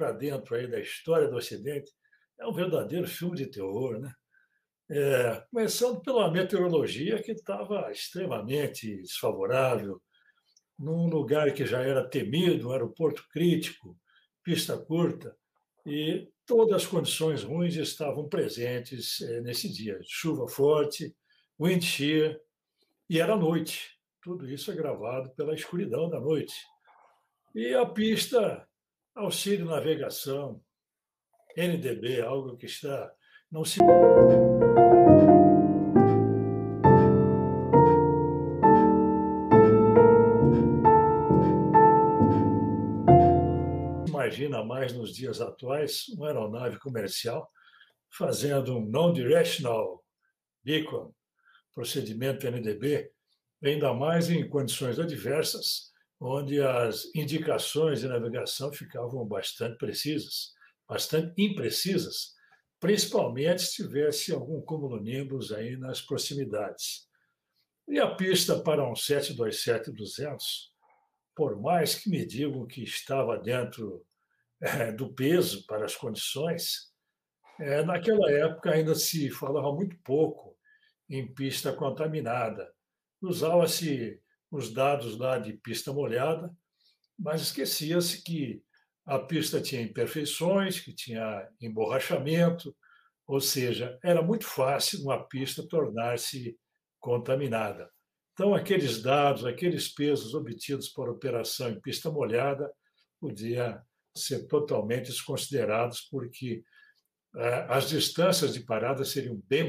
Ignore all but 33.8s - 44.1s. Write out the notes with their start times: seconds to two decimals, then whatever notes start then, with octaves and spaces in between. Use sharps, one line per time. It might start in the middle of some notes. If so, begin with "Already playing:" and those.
Already playing: D#2 D#3 G3 F4 F5
33.88 C5
34.02 A#4
34.17 C2 A#2 F3 C5
34.61 A#4
34.76 F4 F5
34.91 F4 F5
35.06 G1 G2 D#3 G3 D#4 D#5
35.28 F4 F5
35.95 A1 A2 F3 G4 G5
36.84 G1 F2 C3 G3 A4 A5
37.73 F2 D3 F3 A#4 A#5
38.62 D#2 D#3 G3 A4 A5
39.51 A#1 A2 G3 A4 A5
39.96 A#4 A#5
40.40 F1 D#2 D3 F3
40.84 A4 A5
41.29 F1 F2 D#3 G3
41.74 A4 A5
42.19 A1 G2 F3
43.07 F1 F2 D3 F4 F5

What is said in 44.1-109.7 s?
imagina mais nos dias atuais, uma aeronave comercial fazendo um non-directional beacon, procedimento NDB, ainda mais em condições adversas, onde as indicações de navegação ficavam bastante precisas, bastante imprecisas, principalmente se tivesse algum cúmulo nimbus aí nas proximidades. E a pista para um 727-200, por mais que me digam que estava dentro é, do peso para as condições, é, naquela época ainda se falava muito pouco em pista contaminada. Usava-se os dados lá de pista molhada, mas esquecia-se que a pista tinha imperfeições, que tinha emborrachamento, ou seja, era muito fácil uma pista tornar-se contaminada. Então, aqueles dados, aqueles pesos obtidos por operação em pista molhada, podia ser totalmente desconsiderados, porque é, as distâncias de parada seriam bem